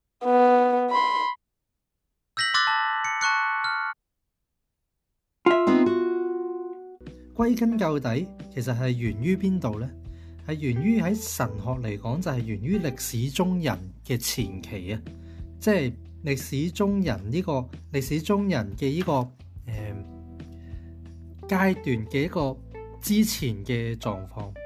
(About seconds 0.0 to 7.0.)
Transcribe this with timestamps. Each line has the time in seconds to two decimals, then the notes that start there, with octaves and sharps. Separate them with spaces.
0.25 B3
0.90 B5 C6
2.37 E6 G6 A#6 B6 F#7
2.54 C6 D6 E6 F#6 A6
2.67 A5
3.05 C#7
3.21 A5 C#6 F#6 C#7
3.64 F6
5.46 F4 E5
5.67 B3 C4 D#4
5.86 F#4